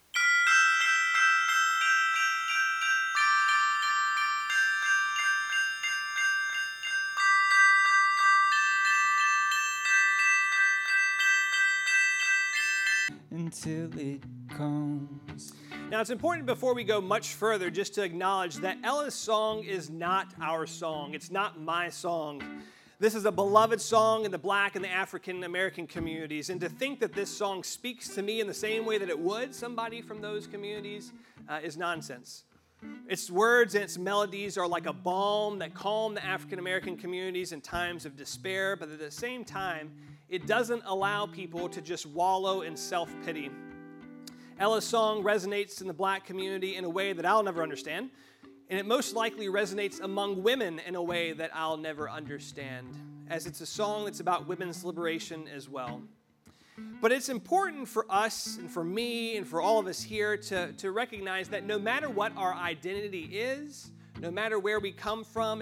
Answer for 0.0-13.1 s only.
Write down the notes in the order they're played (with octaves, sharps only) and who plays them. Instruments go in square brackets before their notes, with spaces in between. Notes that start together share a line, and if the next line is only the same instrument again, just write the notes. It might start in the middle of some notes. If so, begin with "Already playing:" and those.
[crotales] F6 B6 D7 G7
E6 G6 C7 E7 G7
E6 G6 C7 E7 G7
E6 G6 C7 E7 G7
E6 G6 C7 E7 G7
G6 D7 F7
G6 D7 F7
G6 D7 F7
G6 D7 F7
D6 A6 D7 G7
D6 A6 D7 G7
D6 A6 D7 G7
D6 A6 D7 G7
G6 C7 F7
G6 C7 F7
G6 C7 F7
G6 C7 F7
G6 C7 F7
G6 C7 F7
G6 C7 F7
G6 C7 F7
D6 G6 B6
D6 G6 B6
D6 G6 B6
D6 G6 B6
A6 E7 G7
A6 E7 G7
A6 E7 G7
A6 E7 G7
G6 B6 E7
G6 B6 E7
G6 B6 E7
G6 B6 E7
G6 B6 E7 G7
G6 B6 E7 G7
G6 B6 E7 G7
G6 B6 E7 G7
A6 C7 E7 G7
A6 C7 E7 G7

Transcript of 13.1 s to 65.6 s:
until it comes. Now, it's important before we go much further just to acknowledge that Ella's song is not our song. It's not my song. This is a beloved song in the black and the African American communities. And to think that this song speaks to me in the same way that it would somebody from those communities uh, is nonsense. Its words and its melodies are like a balm that calm the African American communities in times of despair, but at the same time, it doesn't allow people to just wallow in self pity. Ella's song resonates in the black community in a way that I'll never understand, and it most likely resonates among women in a way that I'll never understand, as it's a song that's about women's liberation as well. But it's important for us and for me and for all of us here to, to recognize that no matter what our identity is, no matter where we come from,